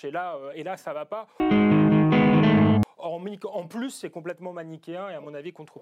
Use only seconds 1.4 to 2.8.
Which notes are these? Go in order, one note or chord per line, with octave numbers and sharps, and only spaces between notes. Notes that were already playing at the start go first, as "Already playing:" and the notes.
Already playing: D#4 F#4
G#3
D#3
D#3
G#3 B3
D#3
A3
G#2